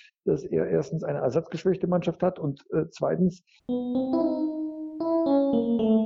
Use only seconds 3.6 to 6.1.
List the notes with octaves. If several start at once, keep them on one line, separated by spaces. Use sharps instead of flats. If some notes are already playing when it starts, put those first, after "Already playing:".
B3
C4
E4
D#4
E4
C#4
A#3
A3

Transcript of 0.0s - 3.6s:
dass er erstens eine ersatzgeschwächte Mannschaft hat und äh, zweitens,